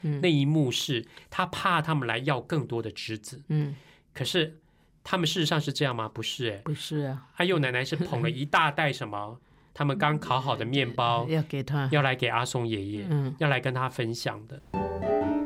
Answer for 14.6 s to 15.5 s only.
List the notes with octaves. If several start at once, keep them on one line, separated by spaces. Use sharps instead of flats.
E2 G3 A5
C4 D4 G#4 D5 E5
D4 D#4 A4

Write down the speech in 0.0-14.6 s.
那一幕是他怕他们来要更多的枝子，嗯，可是他们事实上是这样吗？不是、哎，不是啊，阿佑奶奶是捧了一大袋什么，他们刚烤好的面包，要给他，要来给阿松爷爷，嗯。要来跟他分享的。